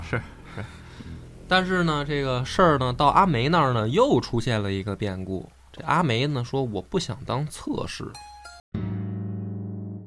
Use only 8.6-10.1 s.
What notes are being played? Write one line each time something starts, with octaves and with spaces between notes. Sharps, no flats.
G#2 F#3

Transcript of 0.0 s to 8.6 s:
是但是呢，这个事儿呢，到阿梅那儿呢，又出现了一个变故。这阿梅呢说：“我不想当侧室，